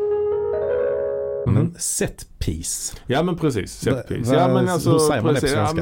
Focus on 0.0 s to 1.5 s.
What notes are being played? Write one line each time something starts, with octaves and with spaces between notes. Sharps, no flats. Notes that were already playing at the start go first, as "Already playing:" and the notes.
Already playing: G#4
G#4
A#4
D#5
C#5
B4
C#5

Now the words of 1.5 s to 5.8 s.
Mhm. Men set piece. Ja men precis, setpiece. Va- Ja men hur alltså, säger man det på precis, ja svenska?